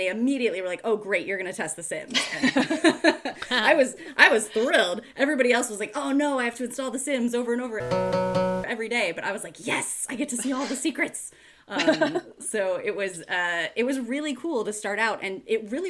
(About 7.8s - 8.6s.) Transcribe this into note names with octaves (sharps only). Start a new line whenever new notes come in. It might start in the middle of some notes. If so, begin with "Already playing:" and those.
Already playing: B2 E5
F#3
F#3
F#3